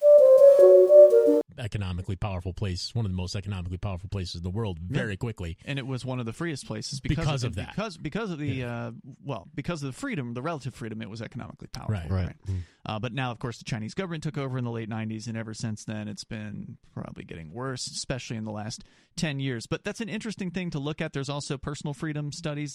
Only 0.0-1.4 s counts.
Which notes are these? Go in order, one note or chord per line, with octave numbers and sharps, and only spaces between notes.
D5
C5
C#5
F#4
D5
A#4
D4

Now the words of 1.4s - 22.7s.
economically powerful place, one of the most economically powerful places in the world, very quickly. and it was one of the freest places because, Because of, of that. because because of the uh, well because of the freedom the relative freedom it was economically powerful Right. Right. Uh, but now of course the Chinese government took over in the late 90s and ever since then it's been probably getting worse especially in the last 10 years but that's an interesting thing to look at there's also personal freedom studies